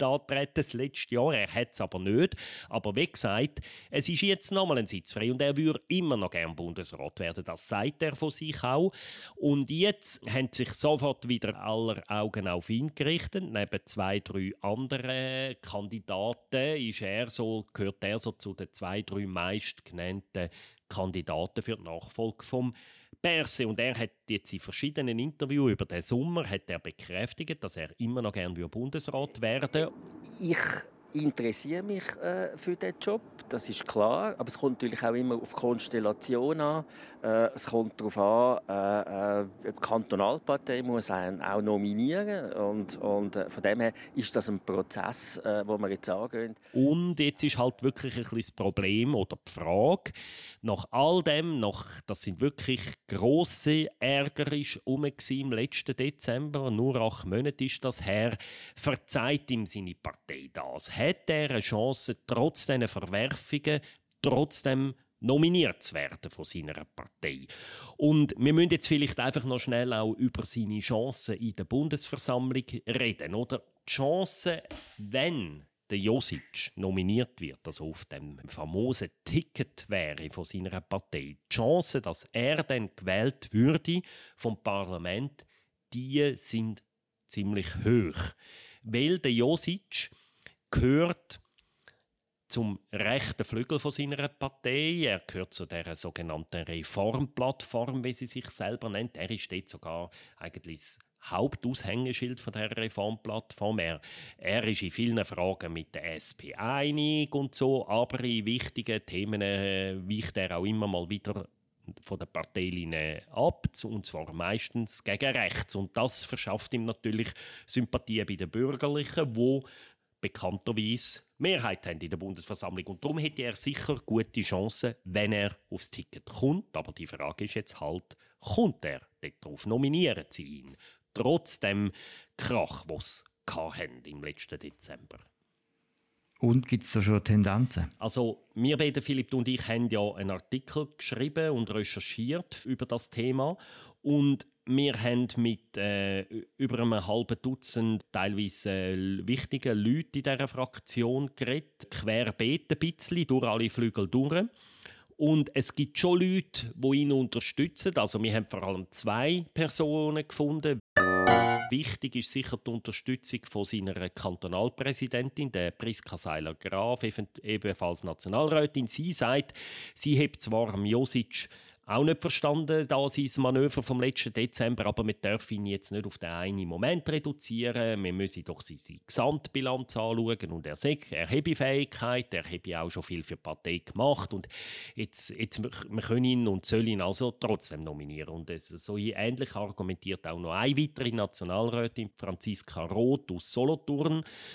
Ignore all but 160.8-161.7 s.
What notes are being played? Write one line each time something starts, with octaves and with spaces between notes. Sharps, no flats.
F#2 D5 D#6
A#2 F5 F#5 B5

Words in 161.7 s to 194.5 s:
Wichtig ist sicher die Unterstützung von seiner Kantonalpräsidentin, der Priska Seiler-Graf, ebenfalls Nationalrätin. Sie sagt, sie hat zwar am Josic auch nicht verstanden, da sein Manöver vom letzten Dezember, aber wir dürfen ihn jetzt nicht auf den einen Moment reduzieren. Wir müssen doch seine Gesamtbilanz anschauen und er sagt, er habe Fähigkeit, er habe auch schon viel für die Partei gemacht und jetzt, jetzt wir können ihn und sollen ihn also trotzdem nominieren. Und so ähnlich argumentiert auch noch eine weitere Nationalrätin, Franziska Roth aus Solothurn,